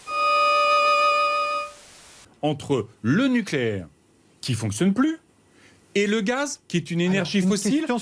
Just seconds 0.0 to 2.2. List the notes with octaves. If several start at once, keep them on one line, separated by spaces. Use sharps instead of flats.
D5 D#6